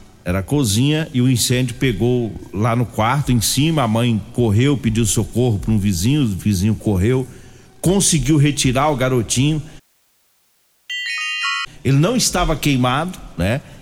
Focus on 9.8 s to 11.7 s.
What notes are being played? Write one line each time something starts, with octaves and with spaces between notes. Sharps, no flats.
B6 F7 G7
A#6 C#7 D#7
D#6 F7
C#6 E6 F6 A#6 B6 D#7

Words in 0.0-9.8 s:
era a cozinha e o incêndio pegou lá no quarto, em cima. A mãe correu, pediu socorro para um vizinho, o vizinho correu conseguiu retirar o garotinho.